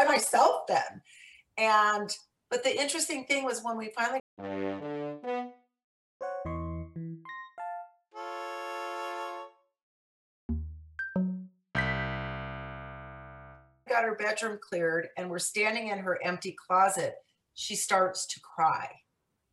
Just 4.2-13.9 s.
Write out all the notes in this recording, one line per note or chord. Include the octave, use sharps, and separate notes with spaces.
G2
D3
B3
C5 C#5 F#5
E2 E3 D#5 C6 C#6
E3
C6 A#6
F5 A5
F4 A4 C#5
D#2
G6
F#3
C2 G6 B6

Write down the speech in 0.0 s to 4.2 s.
myself then. And but the interesting thing was when we finally